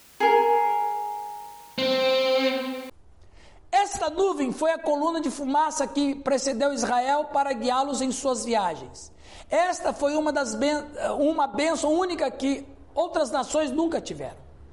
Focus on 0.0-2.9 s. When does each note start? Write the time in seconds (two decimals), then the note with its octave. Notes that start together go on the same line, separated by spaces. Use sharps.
0.20 G#4 A#4
1.78 C4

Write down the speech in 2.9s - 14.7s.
Esta nuvem foi a coluna de fumaça que precedeu Israel para guiá-los em suas viagens. Esta foi uma das ben uma bênção única que outras nações nunca tiveram.